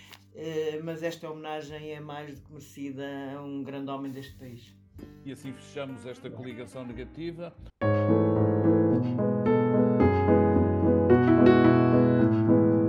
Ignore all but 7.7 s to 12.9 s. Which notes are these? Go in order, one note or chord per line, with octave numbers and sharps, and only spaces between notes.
G#2 C#5
E3 A3
G#2
E3 A3
B2
G#3 B3
B2 A4
G#3 B3
F#2 G#4
E3 G#3 B3
F#2
E3 G#3 B3
B2 F#4
E4
G#3 B3
F#4
B2 E4
G#3 B3
A2
E3 G#3 B3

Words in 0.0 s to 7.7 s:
Eh, mas esta homenagem é mais do que merecida a um grande homem deste país. E assim fechamos esta coligação negativa.